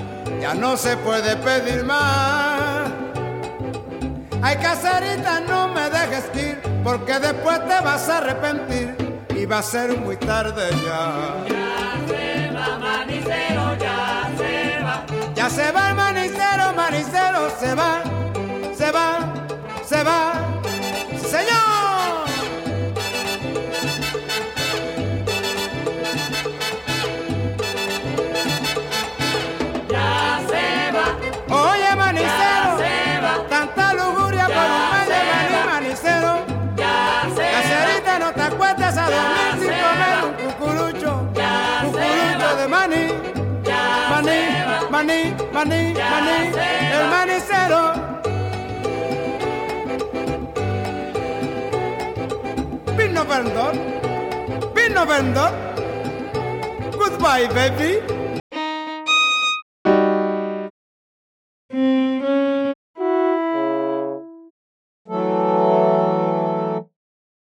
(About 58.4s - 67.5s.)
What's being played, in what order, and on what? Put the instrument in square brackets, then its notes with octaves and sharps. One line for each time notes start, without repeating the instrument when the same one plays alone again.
[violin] D#4
D#6
[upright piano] G3 D#4 F#4
[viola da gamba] C4
C#4
[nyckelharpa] E4 [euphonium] F#4
[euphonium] C#3
[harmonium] E3 F#3 A3 A4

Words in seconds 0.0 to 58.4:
ya no se puede pedir más. Ay, caserita, no me dejes ir, porque después te vas a arrepentir y va a ser muy tarde ya. Ya se va, manicero, ya se va. Ya se va el manicero, manicero, se va, acuestes a dormir sin comer un cucurucho, cucurucho de maní, maní, maní, maní, Ya maní, el manicero. Vino vendor, vino vendor. Goodbye, baby.